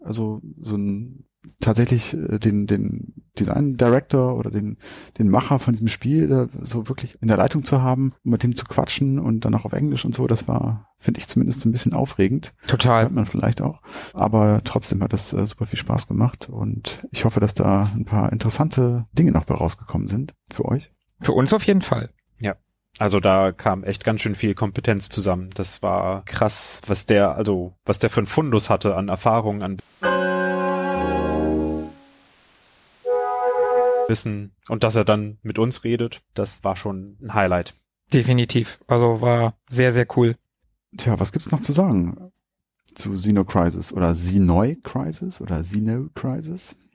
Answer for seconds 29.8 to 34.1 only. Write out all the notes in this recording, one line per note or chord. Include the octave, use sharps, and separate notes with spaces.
F#3 C#4 C5 F#6
D#2
G#4 B4 F#5